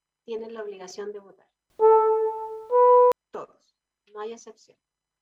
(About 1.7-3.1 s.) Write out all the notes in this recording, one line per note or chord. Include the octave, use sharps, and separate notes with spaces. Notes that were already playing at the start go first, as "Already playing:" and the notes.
A4
B4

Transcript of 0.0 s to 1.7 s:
tienen la obligación de votar.